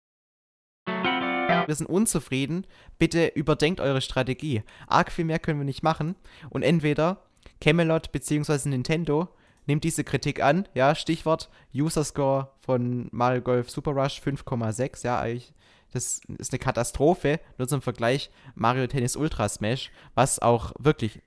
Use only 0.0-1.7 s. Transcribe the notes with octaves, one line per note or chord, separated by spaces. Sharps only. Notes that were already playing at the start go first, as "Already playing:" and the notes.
F#3 A3
C4 F4 F#5 B5
F4 D5 F#5
F3 G4 B4 E5 F5 G5